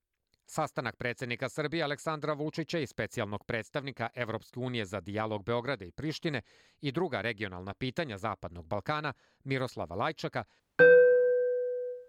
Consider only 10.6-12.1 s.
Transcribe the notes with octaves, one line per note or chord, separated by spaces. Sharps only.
B4 G6